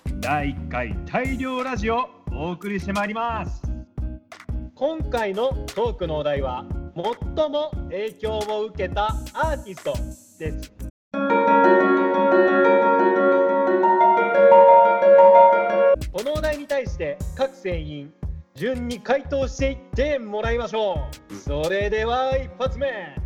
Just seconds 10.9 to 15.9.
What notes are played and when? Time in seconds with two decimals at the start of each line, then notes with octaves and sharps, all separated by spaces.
11.14 C#4
11.30 A#4
11.47 C#4
11.64 F#4
11.80 C#4
11.97 A#4
12.14 C#4
12.32 F#4
12.48 C#4
12.64 A#4
12.82 C#4
12.99 F#4
13.16 C#4
13.32 A#4
13.49 C#4
13.67 F#4
13.83 A#5
14.00 F5
14.17 A#4
14.34 C#5
14.51 A#5
14.68 F5
14.85 A#4
15.02 C#5
15.18 A#5
15.35 F5
15.52 A#4
15.70 C#5